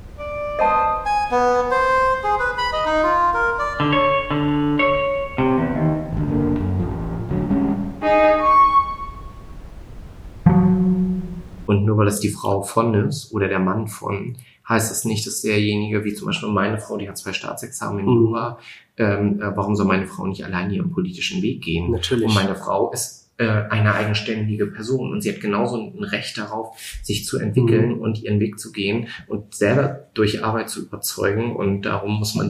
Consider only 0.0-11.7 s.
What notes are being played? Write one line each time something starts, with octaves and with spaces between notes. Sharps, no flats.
D5
B3 C5 D#5 A5 D#6
G#5
B3
C5
G#4
B4
B5
D#5
D#4
F4
A#4
D5
D3
C#5
D3
C#5
C3
E2
D#2
G#1 D2
F#1 D3 A#3
F#2
A1 F3
F1 D2 F#3
A1 G3 G#3 C#4
D#4 G#4
C#6
F3 F#3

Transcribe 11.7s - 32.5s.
Und nur weil es die Frau von ist oder der Mann von, heißt es nicht, dass derjenige, wie zum Beispiel meine Frau, die hat zwei Staatsexamen in mhm. ähm, äh, warum soll meine Frau nicht alleine ihren politischen Weg gehen? Natürlich. Und meine Frau ist äh, eine eigenständige Person und sie hat genauso ein Recht darauf, sich zu entwickeln mhm. und ihren Weg zu gehen und selber durch Arbeit zu überzeugen und darum muss man